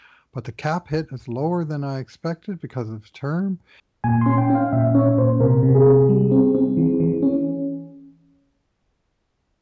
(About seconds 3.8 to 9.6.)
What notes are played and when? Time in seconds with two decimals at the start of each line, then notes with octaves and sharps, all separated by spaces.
4.04 A#2 G#5
4.21 C#4 C6
4.38 G5
4.50 C#4
4.55 F5
4.73 A#2 E5
4.95 C#4 C#5
5.18 A#2 C5
5.40 C3 A#4
5.63 C3
5.75 G#4
5.86 C3
6.09 G3
6.31 C4
6.55 C4
6.77 E3
7.00 E3
7.22 C#4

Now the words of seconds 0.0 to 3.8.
But the cap hit is lower than I expected because of his term,